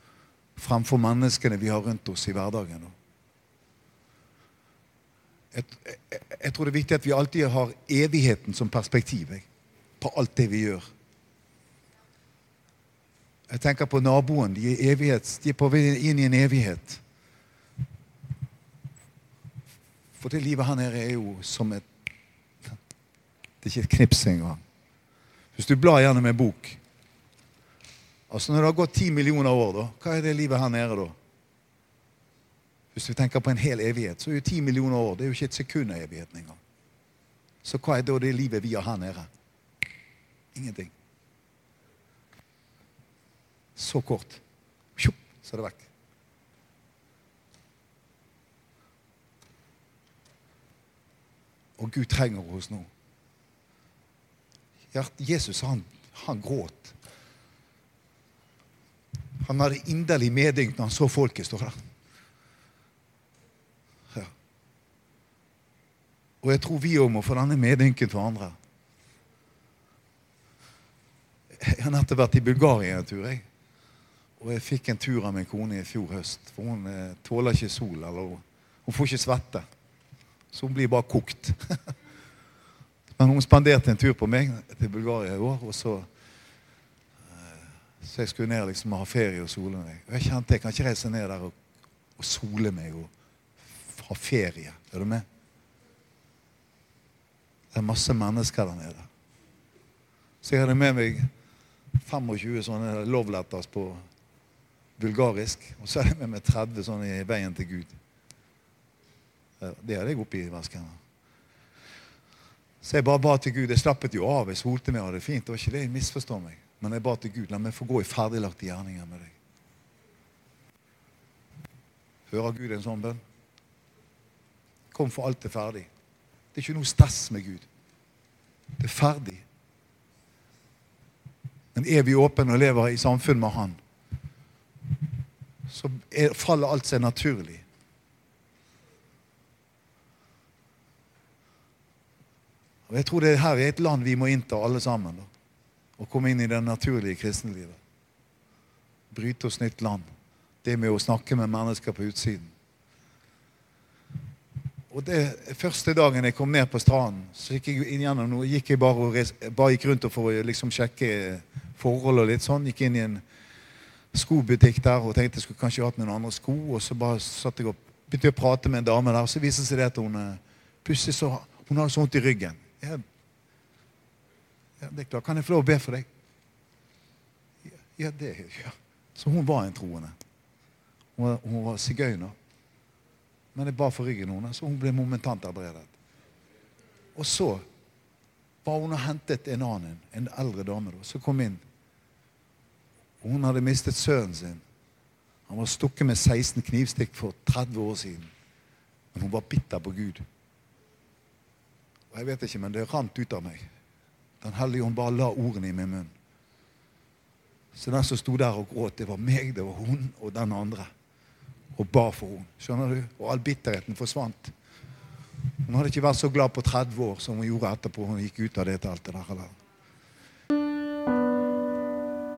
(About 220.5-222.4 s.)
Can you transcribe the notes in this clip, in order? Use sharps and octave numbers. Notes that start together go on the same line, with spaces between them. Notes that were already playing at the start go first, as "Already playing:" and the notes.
Already playing: D4
B3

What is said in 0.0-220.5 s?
Fremfor menneskene vi har rundt oss i hverdagen. Jeg, jeg, jeg, tror det er viktig at vi alltid har evigheten som perspektiv jeg, på alt det vi gjør. Jeg tenker på naboen. De er, evighet, de er på vei inn i en evighet. For det livet her nede er jo som et Det er ikke et knips engang. Hvis du blar gjennom en bok Altså Når det har gått ti millioner år, da, hva er det livet her nede da? Hvis du tenker på en hel evighet, så er jo ti millioner år det er jo ikke et sekund av evigheten engang. Så hva er da det livet vi har her nede? Ingenting. Så kort. Så er det vekk. Og Gud trenger oss nå. Jesus han, han gråt. Han hadde inderlig medynk når han så folket stå der. Ja. Og jeg tror vi òg må få denne medynken for andre. Jeg har nettopp vært i Bulgaria en tur. jeg. Og jeg fikk en tur av min kone i fjor høst. For hun eh, tåler ikke sol. eller Hun får ikke svette. Så hun blir bare kokt. Men hun spanderte en tur på meg til Bulgaria i år. og så eh, så jeg skulle ned liksom og ha ferie og sole meg. Og jeg kjente jeg kan ikke reise ned der og, og sole meg og ha ferie. Er du med? Det er masse mennesker der nede. Så jeg hadde med meg 25 sånne love letters på bulgarisk. Og så hadde jeg med meg 30 sånne i veien til Gud. Det har jeg oppi vasken. Så jeg bare ba til Gud. Jeg slappet jo av. Jeg solte meg og det fint. Det var ikke det jeg misforstår meg. Men jeg ba til Gud. La meg få gå i ferdiglagte gjerninger med deg. Hører Gud en sånn bønn? Kom, for alt er ferdig. Det er ikke noe stress med Gud. Det er ferdig. Men er vi åpne og lever i samfunn med Han, så er, faller alt seg naturlig. Og Jeg tror det her er et land vi må innta alle sammen. da. Og komme inn i det naturlige kristenlivet. Bryte oss nytt land. Det med å snakke med mennesker på utsiden. Og det Første dagen jeg kom ned på stranden, så gikk jeg inn gjennom noe, gikk jeg bare, og bare gikk rundt for å liksom sjekke forhold og litt sånn. Gikk inn i en skobutikk der og tenkte jeg skulle kanskje hatt noen andre sko. Og så bare satt jeg opp, begynte jeg å prate med en dame der, og så viste det seg at hun eh, plutselig så hun hadde så vondt i ryggen. Ja, ja, det er klart. Kan jeg få lov å be for deg? Ja, ja det ja. Så hun var en troende. Hun var, hun var sigøyner. Men jeg ba for ryggen hennes, så hun ble momentant helbredet. Og så var hun og hentet en annen, en eldre dame, da, som kom inn. Hun hadde mistet sønnen sin. Han var stukket med 16 knivstikk for 30 år siden. Men hun var bitter på Gud. Jeg vet ikke, men det rant ut av meg. Den hellige ånd bare la ordene i min munn. Så den som sto der og gråt, det var meg, det var hun og den andre. Og ba for henne. Skjønner du? Og all bitterheten forsvant. Hun hadde ikke vært så glad på 30 år som hun gjorde etterpå hun gikk ut av det teltet der. Eller.